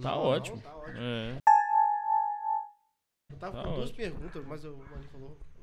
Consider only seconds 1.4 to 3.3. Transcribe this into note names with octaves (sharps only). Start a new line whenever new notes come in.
G#5 A5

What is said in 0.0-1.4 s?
Tá Não, ótimo. Não, tá ótimo. É.